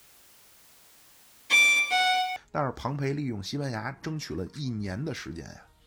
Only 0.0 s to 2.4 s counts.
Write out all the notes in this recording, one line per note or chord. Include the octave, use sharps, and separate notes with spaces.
D6
F#5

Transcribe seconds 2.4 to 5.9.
但是庞培利用西班牙争取了一年的时间呀，